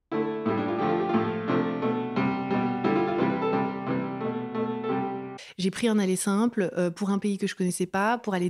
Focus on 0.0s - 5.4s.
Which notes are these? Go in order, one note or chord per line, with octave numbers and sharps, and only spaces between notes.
D3 A3 E4
A2 G3 E4
D4
F4
D3 F3 A3 G4
F4
G4
A2 F3 A3 F4
C3 F3 A3 D4
B2 A3
C3 G3
B2 G3
D3 G3 E4
F4
F4
C3 E3 G3 B4
B4
A4
C3 G3 G4
C3 E3 G3
B2 A3
B2 A3
A4
C3 G3 G4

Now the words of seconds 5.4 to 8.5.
J'ai pris un aller simple euh, pour un pays que je connaissais pas, pour aller